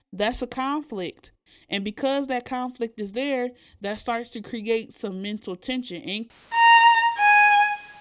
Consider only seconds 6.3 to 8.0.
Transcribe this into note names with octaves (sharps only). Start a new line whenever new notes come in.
A#5
G#5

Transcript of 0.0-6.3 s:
that's a conflict. And because that conflict is there, that starts to create some mental tension and